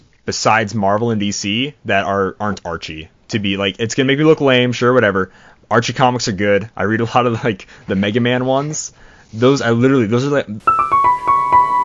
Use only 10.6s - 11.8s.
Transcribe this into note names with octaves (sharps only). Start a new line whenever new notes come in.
E6
D6
C#6
B5
C#6
B5